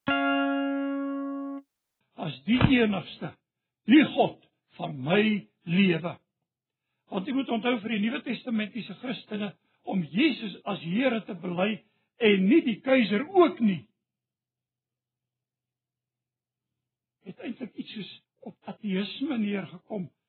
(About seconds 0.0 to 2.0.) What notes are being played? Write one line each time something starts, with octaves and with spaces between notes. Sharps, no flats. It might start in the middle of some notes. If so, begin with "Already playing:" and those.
C#4 F5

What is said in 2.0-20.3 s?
as die enigste, die God van my lewe. Want jy moet onthou vir die Nuwe Testamentiese Christene om Jesus as Here te bely en nie die keiser ook nie. het eintlik iets soos op ateïsme neergekom